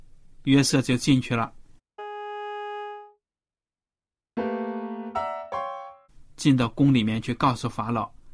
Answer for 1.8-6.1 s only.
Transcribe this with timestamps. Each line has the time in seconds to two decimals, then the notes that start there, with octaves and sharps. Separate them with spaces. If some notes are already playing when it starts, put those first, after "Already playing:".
1.99 G#4
4.37 A3 A#3 G4 A#4 B4
5.15 D5 E5 F#5 A#5 E6
5.52 C#5 F5 G5 C6 C#6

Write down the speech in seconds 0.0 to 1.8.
约瑟就进去了，